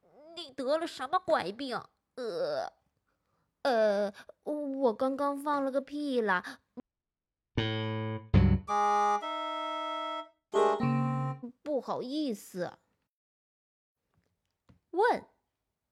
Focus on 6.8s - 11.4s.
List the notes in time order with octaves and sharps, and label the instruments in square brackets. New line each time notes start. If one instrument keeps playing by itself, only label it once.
[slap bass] A2
C#2 G2 F3 F#3
[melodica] G#3 G#4 D6
D#4 E5
[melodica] G#3 A3 D4 [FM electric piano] G4 G#4 A#4
[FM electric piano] C#3 A#3 [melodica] C4